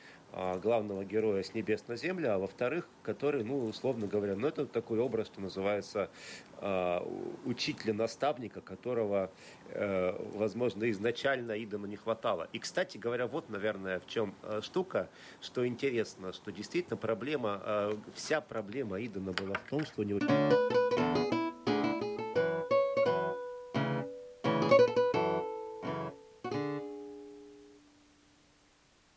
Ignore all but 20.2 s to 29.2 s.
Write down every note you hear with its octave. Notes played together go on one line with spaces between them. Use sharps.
D4
D2 D3 C#4
B4
A4
B4
B4
E2 D3 A4
G#4
E4
D2 D3 G#4
E4
G#4
A4
F#2 E3 B4
C#5
C#5
F#2 E3 B4
D2 C#3 E3
D2 C#3 E3
G#4
C#5
B4
A4
B4
F#2 E3 A4
F#2 C#3 E3
F#4
D3 G#4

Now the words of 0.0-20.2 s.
главного героя с небес на землю, а во-вторых, который, ну, условно говоря, ну, это такой образ, что называется, э, учителя-наставника, которого, э, возможно, изначально Идону не хватало. И, кстати говоря, вот, наверное, в чем э, штука, что интересно, что действительно проблема, э, вся проблема Идона была в том, что у него